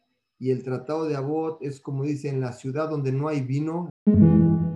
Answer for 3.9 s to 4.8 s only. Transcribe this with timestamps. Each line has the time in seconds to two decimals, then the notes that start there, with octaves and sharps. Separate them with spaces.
4.07 G#3
4.14 F#2
4.22 E3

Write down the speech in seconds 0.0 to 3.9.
Y el Tratado de Abot es como dice, en la ciudad donde no hay vino,